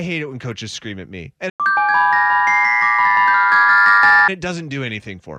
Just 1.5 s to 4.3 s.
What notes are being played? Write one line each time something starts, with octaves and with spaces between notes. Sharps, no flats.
D6
G6
G#5
G#6
B5
F6 A#6
B5
G#5 C7
B5 B6
D6 A#6
B5
A6
B5
G6
F6
D6 G#6
F6 A6
D6 A#6
G#5 A6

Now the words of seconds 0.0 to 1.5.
hate it when coaches scream at me and